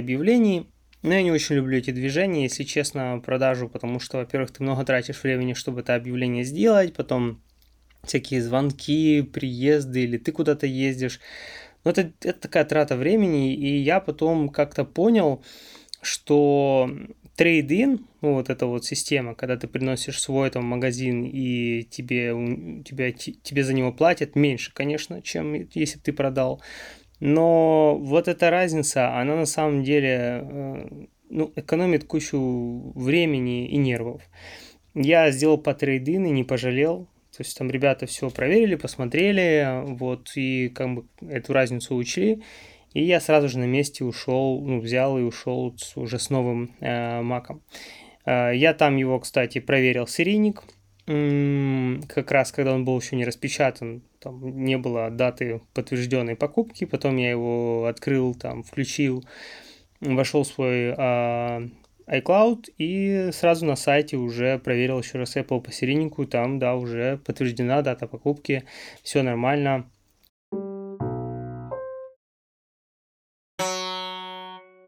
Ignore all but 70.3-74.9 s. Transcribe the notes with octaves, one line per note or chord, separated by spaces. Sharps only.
G3
B1
C5
F#3